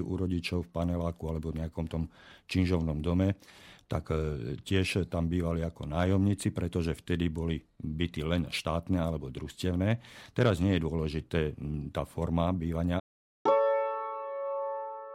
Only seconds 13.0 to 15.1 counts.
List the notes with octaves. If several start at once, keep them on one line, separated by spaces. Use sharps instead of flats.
A4 C#5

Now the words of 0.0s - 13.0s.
u rodičov v paneláku alebo v nejakom tom činžovnom dome tak e, tiež tam bývali ako nájomníci, pretože vtedy boli byty len štátne alebo družstevné. Teraz nie je dôležité tá forma bývania,